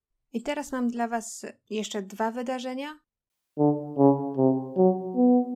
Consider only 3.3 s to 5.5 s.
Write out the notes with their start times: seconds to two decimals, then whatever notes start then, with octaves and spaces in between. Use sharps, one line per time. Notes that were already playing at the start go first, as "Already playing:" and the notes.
3.58 D3
3.98 C#3
4.37 C3
4.77 F#3
5.16 B3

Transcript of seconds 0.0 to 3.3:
I teraz mam dla Was jeszcze dwa wydarzenia.